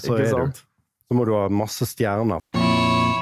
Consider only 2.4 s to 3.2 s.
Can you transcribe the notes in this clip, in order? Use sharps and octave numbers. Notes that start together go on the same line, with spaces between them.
F2 A#2 E4 C#5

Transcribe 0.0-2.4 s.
og så, er du, så må du ha masse stjerner